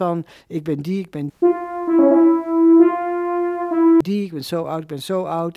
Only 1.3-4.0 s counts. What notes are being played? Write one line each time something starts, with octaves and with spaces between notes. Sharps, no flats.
F4
E4
C#4
E4
F4
E4